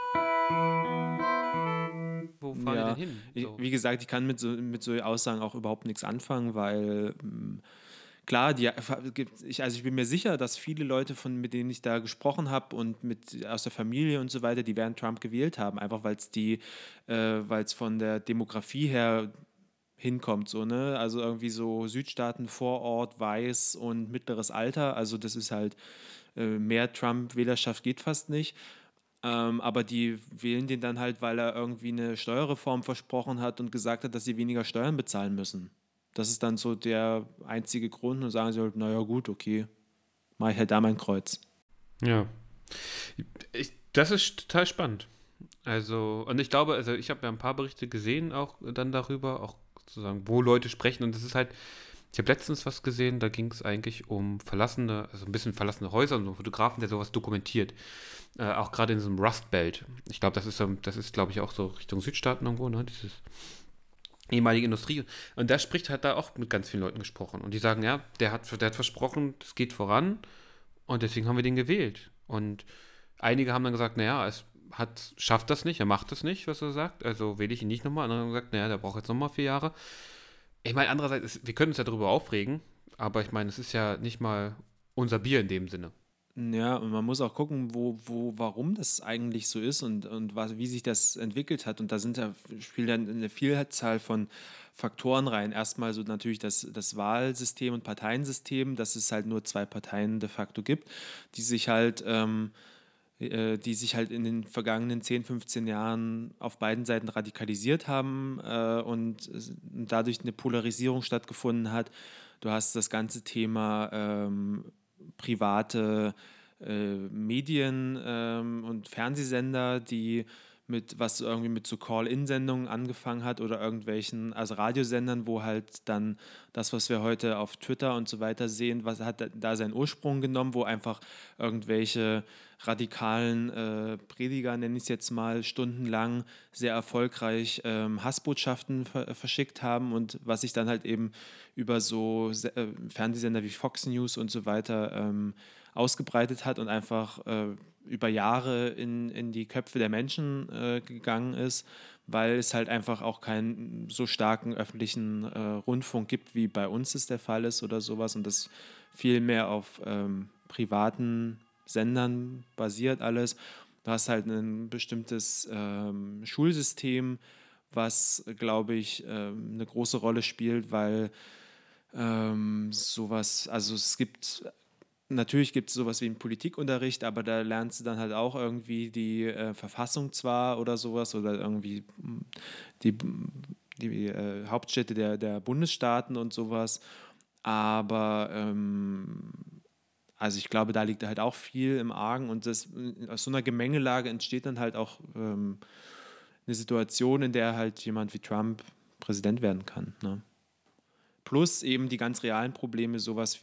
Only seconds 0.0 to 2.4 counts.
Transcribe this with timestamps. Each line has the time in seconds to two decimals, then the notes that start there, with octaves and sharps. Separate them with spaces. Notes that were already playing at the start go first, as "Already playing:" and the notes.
Already playing: B4
0.15 E4
0.50 E3
0.85 B3
1.19 E4 C5
1.42 B4
1.54 E3
1.66 A4